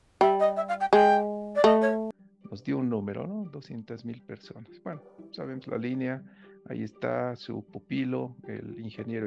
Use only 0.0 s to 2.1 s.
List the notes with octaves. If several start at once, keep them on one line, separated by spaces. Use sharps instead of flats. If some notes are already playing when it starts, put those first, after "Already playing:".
G3 E5
D#5
E5
F5
G5
G#3 G5
D5
A3 D#5
C#5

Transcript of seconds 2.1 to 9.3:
nos dio un número, ¿no? 200 mil personas. Bueno, sabemos la línea, ahí está su pupilo, el ingeniero